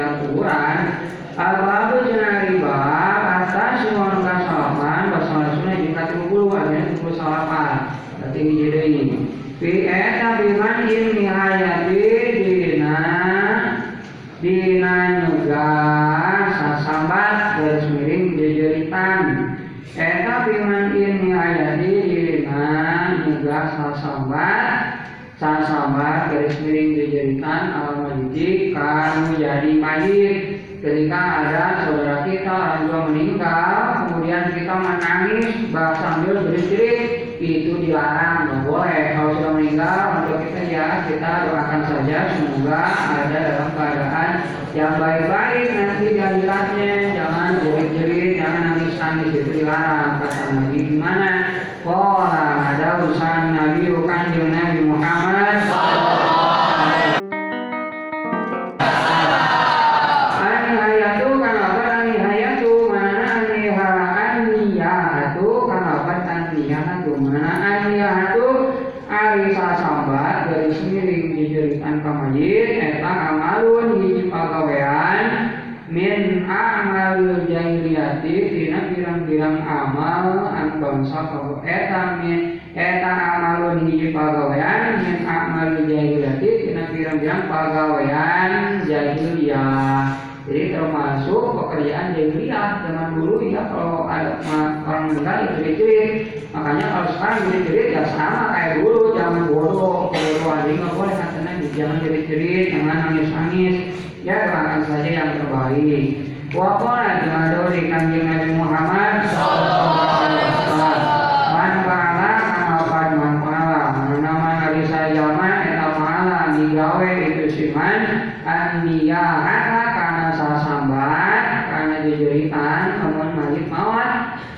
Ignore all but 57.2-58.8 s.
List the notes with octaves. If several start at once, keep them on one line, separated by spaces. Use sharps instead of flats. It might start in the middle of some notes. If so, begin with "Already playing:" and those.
Already playing: G3
D#4
B3
D#4
D#4
D#4
A#3
A3 B3 G4
B3
F#3 A#3 C4